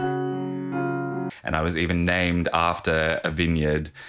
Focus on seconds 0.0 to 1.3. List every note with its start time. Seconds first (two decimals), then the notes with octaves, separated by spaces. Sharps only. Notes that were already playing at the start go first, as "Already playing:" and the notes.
Already playing: C#3 F#4
0.32 F#3
0.72 C#3 F4
1.11 F#3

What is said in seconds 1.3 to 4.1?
And I was even named after a vineyard,